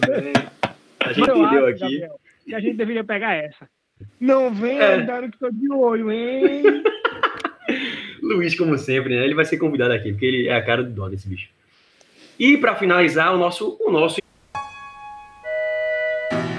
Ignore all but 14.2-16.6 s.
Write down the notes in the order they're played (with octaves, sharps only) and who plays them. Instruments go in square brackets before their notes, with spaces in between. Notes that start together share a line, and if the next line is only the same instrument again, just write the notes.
[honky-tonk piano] G#5 C#6
[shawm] B4 [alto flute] D#5
[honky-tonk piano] A1 B2 E3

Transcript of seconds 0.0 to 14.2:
bem. A gente Eu entendeu acho, aqui. Gabriel, que a gente deveria pegar essa. Não vem É. andando que tô de olho, hein? Luiz, como sempre, né? Ele vai ser convidado aqui, porque ele é a cara do dó desse bicho. E para finalizar, o nosso, o nosso